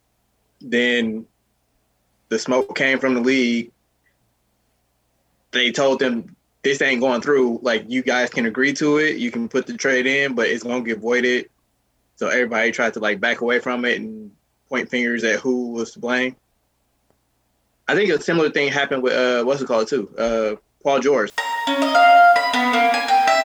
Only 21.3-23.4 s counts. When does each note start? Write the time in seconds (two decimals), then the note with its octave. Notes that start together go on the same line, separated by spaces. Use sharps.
21.38 A#5
21.67 C#4
21.82 D#5
21.95 F5
22.36 B5
22.53 B3
22.73 A#3
22.94 G#5
23.08 G5
23.27 E5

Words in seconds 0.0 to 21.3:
then the smoke came from the league. They told them this ain't going through. Like you guys can agree to it, you can put the trade in, but it's gonna get voided. So everybody tried to like back away from it and point fingers at who was to blame. I think a similar thing happened with uh, what's it called too, uh, Paul George.